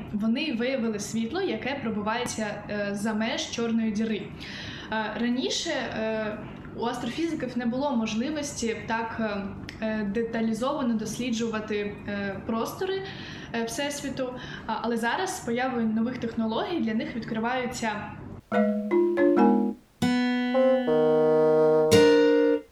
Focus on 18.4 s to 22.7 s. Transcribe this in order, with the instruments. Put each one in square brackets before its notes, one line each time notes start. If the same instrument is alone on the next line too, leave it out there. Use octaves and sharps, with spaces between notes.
[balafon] G#3 A3 B4 D#5 F5
D#4 F4
D4 F4 C#5
G#3 B3 D#4 A#4 G#5
[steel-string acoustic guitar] B3
[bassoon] C4
D#3
[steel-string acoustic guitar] D4 A#4 C5